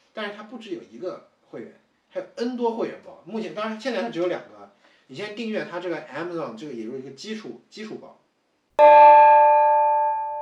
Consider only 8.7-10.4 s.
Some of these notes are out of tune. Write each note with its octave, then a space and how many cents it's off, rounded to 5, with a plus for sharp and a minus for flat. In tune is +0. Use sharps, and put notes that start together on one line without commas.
D5 +20 A5 +0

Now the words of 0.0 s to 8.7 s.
但是它不只有一个会员，还有 N 多会员包。目前当然现在它只有两个，你先订阅它这个 Amazon 这个也就是一个基础基础包，